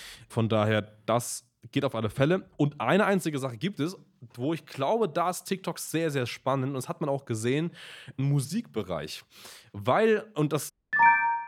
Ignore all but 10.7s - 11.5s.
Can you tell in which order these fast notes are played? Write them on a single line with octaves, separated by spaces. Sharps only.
A6 D6 A#5 D7 G6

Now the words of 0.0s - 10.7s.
Von daher, das geht auf alle Fälle. Und eine einzige Sache gibt es, wo ich glaube, da ist TikTok sehr, sehr spannend. Und das hat man auch gesehen im Musikbereich. Weil, und das